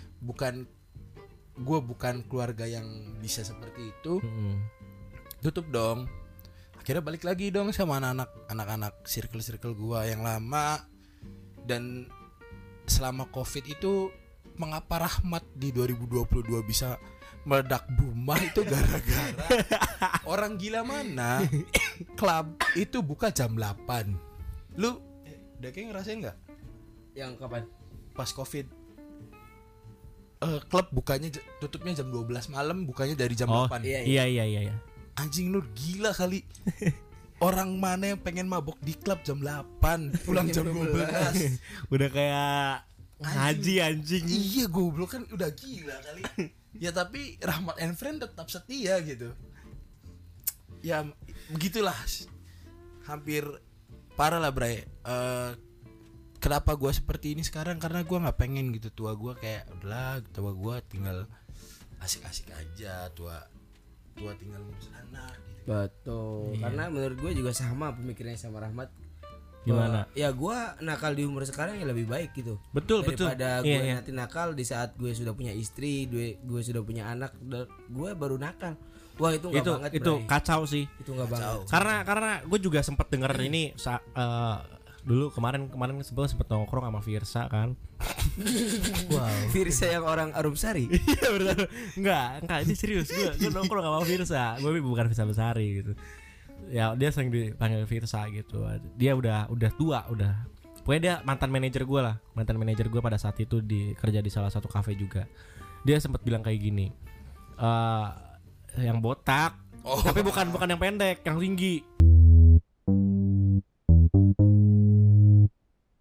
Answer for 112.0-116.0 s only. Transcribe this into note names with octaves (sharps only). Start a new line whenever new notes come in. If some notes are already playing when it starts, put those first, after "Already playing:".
Already playing: E2
G2
E2
G2
G#2